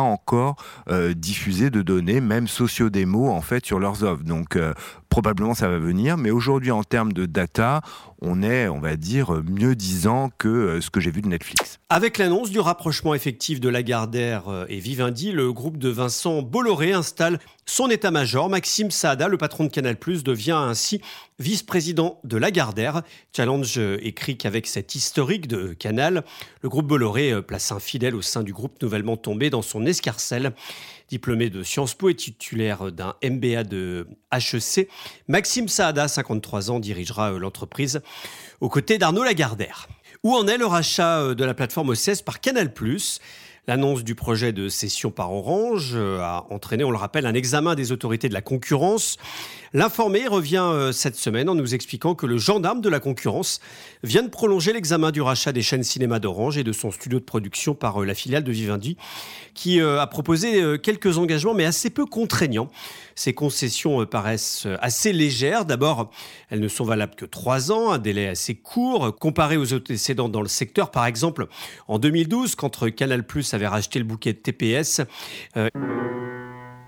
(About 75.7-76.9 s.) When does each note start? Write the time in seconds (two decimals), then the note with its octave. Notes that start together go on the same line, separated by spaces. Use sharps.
75.75 C#3
75.82 B2
75.89 A#2
75.97 B2